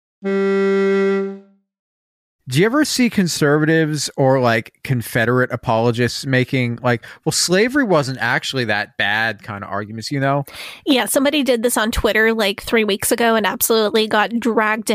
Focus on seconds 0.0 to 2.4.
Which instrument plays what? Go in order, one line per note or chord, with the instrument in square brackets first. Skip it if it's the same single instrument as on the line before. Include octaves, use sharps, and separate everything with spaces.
[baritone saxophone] G3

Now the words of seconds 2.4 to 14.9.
Do you ever see conservatives or like Confederate apologists making like, well, slavery wasn't actually that bad kind of arguments, you know? Yeah, somebody did this on Twitter like three weeks ago and absolutely got dragged to